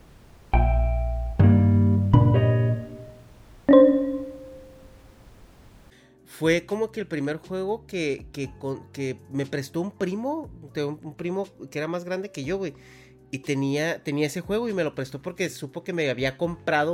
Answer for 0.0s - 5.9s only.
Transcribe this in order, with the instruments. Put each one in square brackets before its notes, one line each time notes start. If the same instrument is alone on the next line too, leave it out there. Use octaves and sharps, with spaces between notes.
[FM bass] A#1 [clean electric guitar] E5 G5
[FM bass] G2 [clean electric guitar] D#3 G3 A#3
[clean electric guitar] C#2 B5 [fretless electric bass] A#2 D4
[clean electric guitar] G4 C#5 D#5
[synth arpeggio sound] C#4 D4 C5